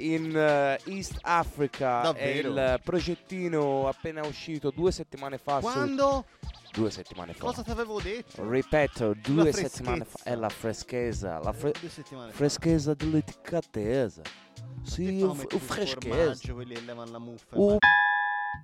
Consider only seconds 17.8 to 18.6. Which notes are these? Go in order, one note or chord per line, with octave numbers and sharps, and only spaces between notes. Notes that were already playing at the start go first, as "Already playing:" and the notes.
G#5 B5 G#6 A6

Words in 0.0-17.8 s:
in eh, East Africa Davvero? è il progettino appena uscito due settimane fa. Quando? Due settimane fa. Cosa ti avevo detto? Ripeto, due settimane fa. È la freschezza. La fre- Due settimane fa. freschezza dell'eticattesa. Sim, o, o fresquezo. O,